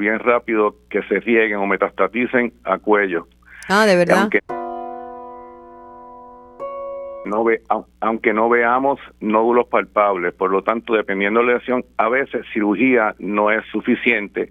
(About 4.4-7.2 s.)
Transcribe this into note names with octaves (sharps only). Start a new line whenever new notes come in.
B3 F4 B4 D5
C#5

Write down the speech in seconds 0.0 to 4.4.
bien rápido que se rieguen o metastaticen a cuello. Ah, de verdad. Aunque